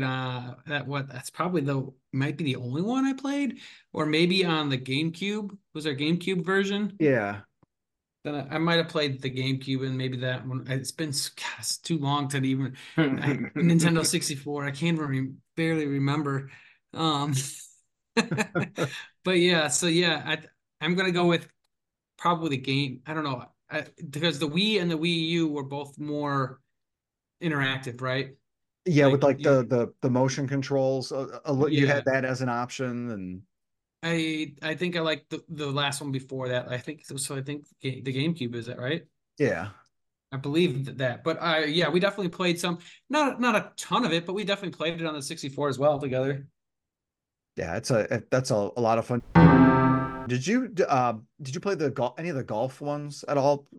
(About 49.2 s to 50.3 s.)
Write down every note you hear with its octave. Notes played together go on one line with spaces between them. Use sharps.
E2
C#3
C3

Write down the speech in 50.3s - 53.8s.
Did you uh, did you play the golf any of the golf ones at all,